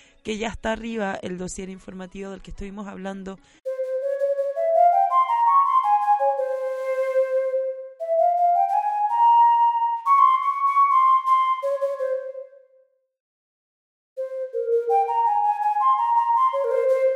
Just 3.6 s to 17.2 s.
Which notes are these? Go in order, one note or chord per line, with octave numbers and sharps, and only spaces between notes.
C5
C5
C#5
C#5
C#5
E5
F5
G5
C6
A#5
C#6
C6
G#5
G#5
C#5
C5
E5
F5
F5
G5
G5
G#5
A#5
C#6
C6
C#6
C#6
C6
C6
C#5
C#5
C5
C5
A#4
A#4
G5
A#5
G#5
G#5
G#5
C6
A#5
A#5
C6
C#5
A#4
C5
C5